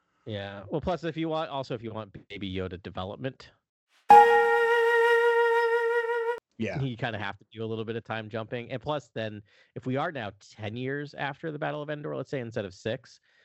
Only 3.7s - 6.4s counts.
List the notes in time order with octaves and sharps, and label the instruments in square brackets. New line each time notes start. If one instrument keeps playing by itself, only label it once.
[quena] A#4 [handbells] G#5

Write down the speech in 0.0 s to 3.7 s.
Yeah. Well, plus if you want, also if you want Baby Yoda development,